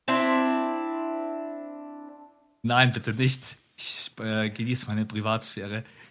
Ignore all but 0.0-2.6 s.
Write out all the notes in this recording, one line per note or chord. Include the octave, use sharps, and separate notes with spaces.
C4 D4 E4